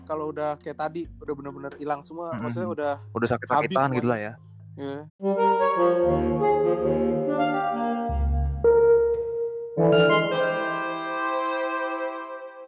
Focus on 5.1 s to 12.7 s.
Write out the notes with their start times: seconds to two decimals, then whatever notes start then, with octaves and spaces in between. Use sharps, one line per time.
5.22 G3
5.37 A#4
5.60 C#5
5.76 F3
6.03 D#2
6.40 G#4
6.63 F3
6.79 D#2
7.28 D4
7.39 F5
7.52 G4
7.73 A#3
8.09 C#2
8.64 A#4
9.77 D3 E3
9.92 F6
10.09 G#3 C6
10.32 E4 G4 C5